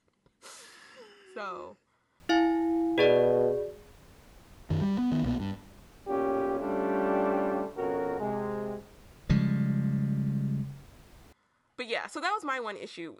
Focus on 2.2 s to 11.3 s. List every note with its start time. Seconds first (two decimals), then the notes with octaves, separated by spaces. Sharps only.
2.29 E4 F5 G#5
2.98 B2 F#4 G#4 D5
4.70 F#2 D#3
4.81 G3
4.98 B3
5.12 D#3 B3
5.23 B1 A#2 C#3 B3
5.40 G2
6.08 B1 A#2 C#4 G4
6.59 G3 A3 C#4 D4 F4 G4
7.77 F2 B2 C#4 F#4 A#4
8.20 C3 G#3
9.29 C#3 F3 G3 G#3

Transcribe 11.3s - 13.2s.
but yeah, so that was my one issue.